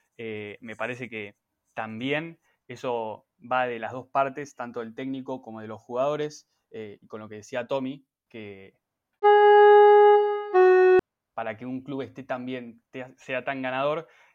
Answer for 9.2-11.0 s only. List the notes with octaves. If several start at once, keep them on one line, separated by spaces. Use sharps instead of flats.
G#4
F#4